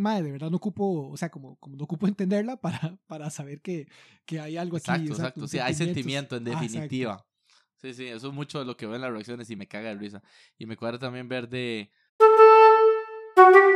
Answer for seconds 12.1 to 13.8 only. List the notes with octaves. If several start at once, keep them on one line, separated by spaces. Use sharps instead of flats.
A4
A4
F#4
G4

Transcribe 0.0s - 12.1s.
madre, de verdad no ocupo, o sea, como, como no ocupo entenderla para, para saber que, que hay algo aquí. Exacto, exacto. Sí, hay sentimiento en Ah, exacto. definitiva. Sí, sí, eso es mucho de lo que veo en las reacciones y me caga de risa. Y me cuadra también ver de